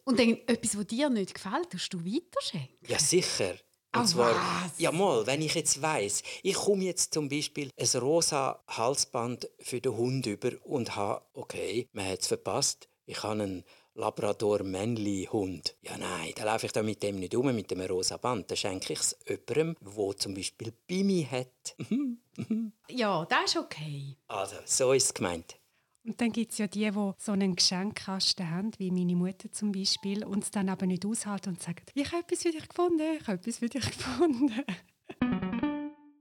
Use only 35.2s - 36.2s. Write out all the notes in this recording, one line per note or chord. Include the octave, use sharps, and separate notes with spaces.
B3
F#3
F#3
A#3
D4